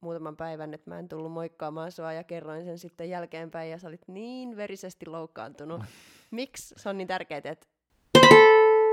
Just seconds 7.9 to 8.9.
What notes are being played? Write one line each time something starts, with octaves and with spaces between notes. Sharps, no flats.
C5
B5
A4